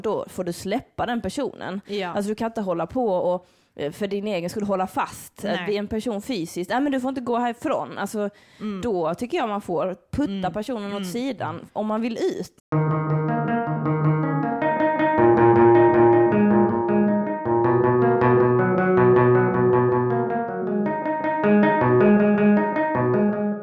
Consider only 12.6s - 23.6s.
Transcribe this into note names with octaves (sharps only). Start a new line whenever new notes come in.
D#3
D#3
D#3
A#3
A#3
D#3
D#3
D#3
C#4
A#3
D#4
D#4
D#4
A#2
A#2
A#2
D#4
A#2
D#4
G#3
A#2
A#2
G#3
D#4
D#4
A#2
B2
B2
A#3
B2
B2
F#3
F#3
B2
B2
F#3
B2
B2
B2
A#3
A#3
F#3
G#3
D#4
D#4
D#4
G#3
D#4
B2
G#3
G#3
G#3
D#4
D#4
B2
G#3
G#3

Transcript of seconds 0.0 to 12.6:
då får du släppa den personen. Ja. Alltså du kan inte hålla på och för din egen skulle hålla fast Nej. vid en person fysiskt. Nej men du får inte gå härifrån. Alltså Mm. då tycker jag man får putta personen åt sidan om man vill ut.